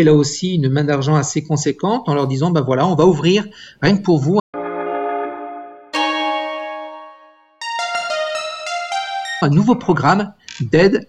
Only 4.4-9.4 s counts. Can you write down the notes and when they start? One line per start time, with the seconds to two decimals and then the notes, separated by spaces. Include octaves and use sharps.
4.54 F3 D4 G#4
4.86 F4
5.94 D#4 C#5 G#5
7.61 A#5
7.79 F5
7.95 F6
8.10 D#5
8.35 E6
8.66 F5
8.92 G5
9.25 A#6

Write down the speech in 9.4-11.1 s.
un nouveau programme d'aide